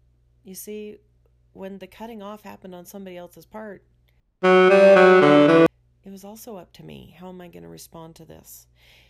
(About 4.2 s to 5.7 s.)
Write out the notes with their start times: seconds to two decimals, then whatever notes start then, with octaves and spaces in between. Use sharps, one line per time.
4.43 F#3
4.70 G3
4.96 F#3
5.22 D3
5.48 E3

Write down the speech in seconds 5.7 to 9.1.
it was also up to me. How am i going to respond to this?